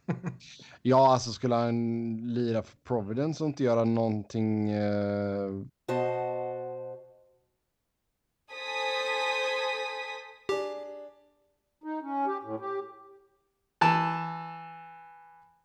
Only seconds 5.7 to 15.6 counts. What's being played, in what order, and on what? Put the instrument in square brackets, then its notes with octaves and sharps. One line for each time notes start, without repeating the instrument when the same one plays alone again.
[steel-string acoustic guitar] B2 F#4 C5 D#5 A5
[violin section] A4 C5 G#5 D#6 B6
[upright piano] D4 G#4 [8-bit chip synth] G4
[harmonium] D#4
C#4
G4
A2
G4
[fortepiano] E3 A5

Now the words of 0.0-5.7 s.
ja, alltså skulle han lira för Providence och inte göra någonting eh,